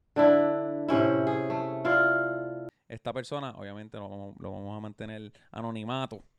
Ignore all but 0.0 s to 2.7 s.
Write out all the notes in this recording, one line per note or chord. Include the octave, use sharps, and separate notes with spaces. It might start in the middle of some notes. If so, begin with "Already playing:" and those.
D3 D4 E4
A2 C3 C#4 E4
G#4
A3
E4 F4 D5 F5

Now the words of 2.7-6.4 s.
esta persona, obviamente lo vamos, lo vamos a mantener anonimato.